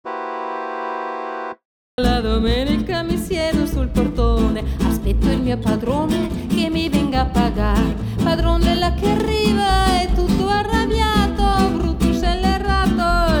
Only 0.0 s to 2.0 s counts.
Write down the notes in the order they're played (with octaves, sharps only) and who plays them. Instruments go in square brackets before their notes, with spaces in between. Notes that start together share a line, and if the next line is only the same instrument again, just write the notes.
[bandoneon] A#3 E4 F#4 G4 B4 C5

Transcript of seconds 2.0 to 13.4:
la domenica, mi siedo sul portone, aspetto il mio padrone che mi venga a pagare. Padrone della che arriva è tutto arrabbiato, brutto scellerrato,